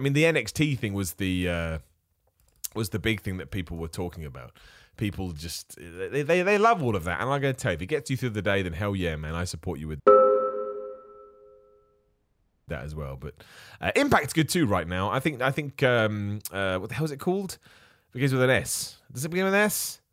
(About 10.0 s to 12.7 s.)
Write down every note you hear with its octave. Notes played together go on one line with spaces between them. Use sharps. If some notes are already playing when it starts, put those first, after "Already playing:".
G#4 C5 E6